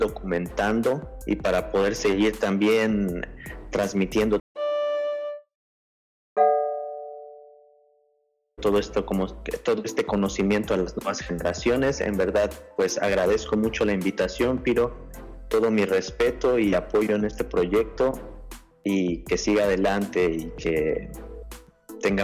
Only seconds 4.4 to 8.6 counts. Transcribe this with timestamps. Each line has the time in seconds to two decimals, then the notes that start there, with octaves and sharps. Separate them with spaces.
4.57 D5
6.37 A4 D5 F5 F#5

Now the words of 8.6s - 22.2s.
todo esto todo este conocimiento a las nuevas generaciones. En verdad, pues agradezco mucho la invitación, Piro, todo mi respeto y apoyo en este proyecto y que siga adelante y que tenga